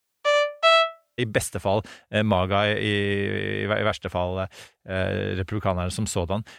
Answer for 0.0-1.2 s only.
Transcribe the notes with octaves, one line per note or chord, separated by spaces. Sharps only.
D5
E5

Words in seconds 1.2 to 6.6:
I beste fall eh, MAGA, i, i, verste fall republikanerne som sådan.